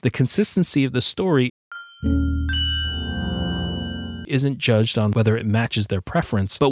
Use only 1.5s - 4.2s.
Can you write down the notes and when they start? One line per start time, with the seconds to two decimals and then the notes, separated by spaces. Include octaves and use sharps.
1.72 F6
2.02 D#1 A3 C#4
2.49 G6 F#7
2.80 C2 F2 A#2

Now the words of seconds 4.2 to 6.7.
isn't judged on whether it matches their preference, but